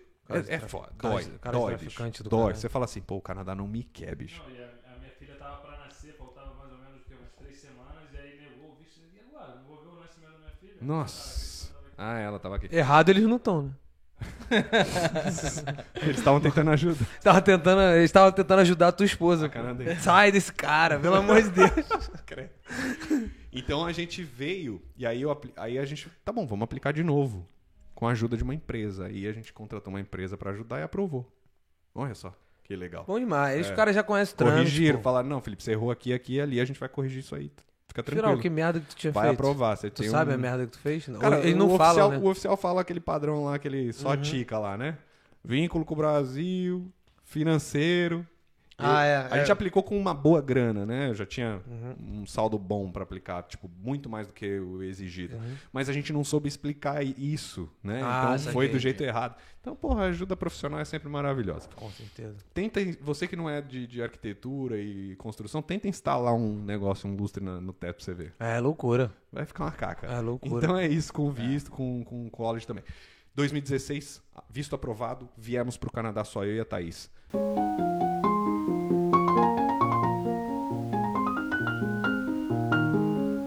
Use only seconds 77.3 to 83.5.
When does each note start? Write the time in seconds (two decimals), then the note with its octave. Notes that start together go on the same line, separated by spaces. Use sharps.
77.34 G#3 C#5
77.56 D#4 F#5
77.78 F3 F5
78.01 F3 F#5
78.24 G#3 C6
78.46 D#4
78.68 F3
78.90 F3
79.13 F3 C#6
79.28 C6
79.35 A#3 G#5
79.42 A#5
79.57 C#4 G#5
79.69 A#5
79.81 A#2 C#6
79.92 C6
80.03 F3 A#5
80.25 A#3
80.48 C#4
80.70 A#2
80.92 G#3 G#5
81.04 A#5
81.14 C4 C6
81.27 D#6
81.37 D#4 F6
81.52 F#6
81.60 A#2
81.67 F6
81.81 G#3
82.04 C4 F6
82.27 D#4
82.50 A#2
82.71 D#3 F6
82.93 G#3
83.16 C#4